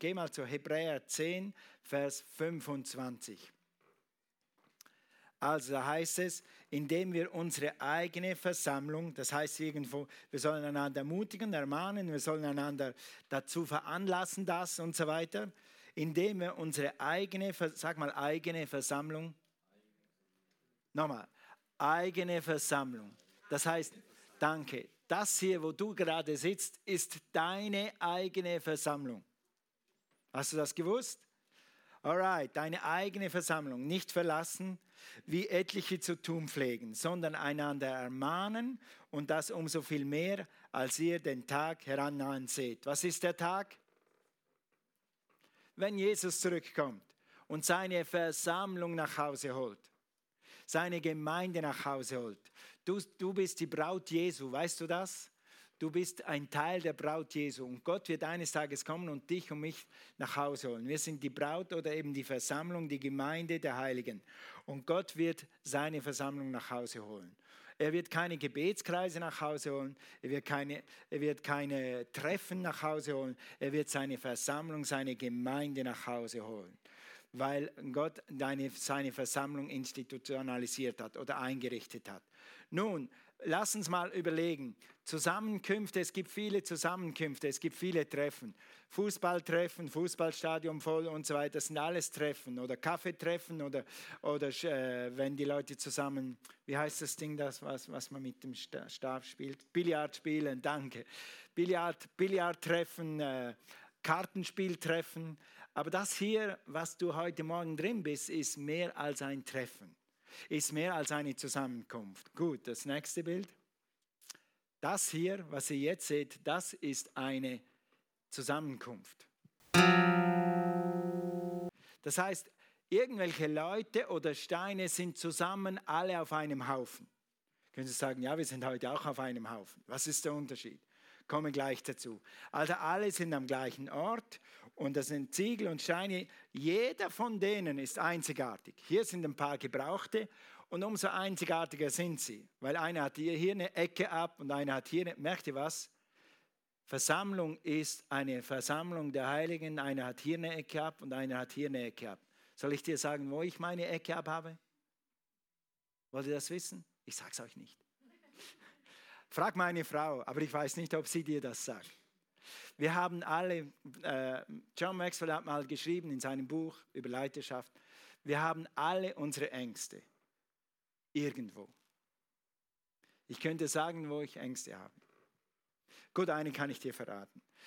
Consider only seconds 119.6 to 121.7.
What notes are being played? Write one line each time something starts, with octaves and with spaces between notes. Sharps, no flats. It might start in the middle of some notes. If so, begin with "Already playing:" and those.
F3 F#3